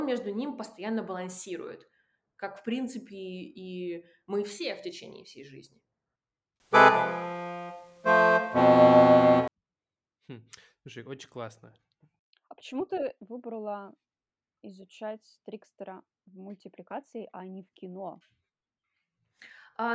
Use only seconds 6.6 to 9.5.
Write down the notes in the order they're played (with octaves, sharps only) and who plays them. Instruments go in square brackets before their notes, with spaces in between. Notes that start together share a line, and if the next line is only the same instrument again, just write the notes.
[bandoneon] C3 G#3 G#4 A4 B4 D6
F3
F3 A3 C5
F2 B2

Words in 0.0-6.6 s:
между ним постоянно балансирует, как, в принципе, и мы все в течение всей жизни.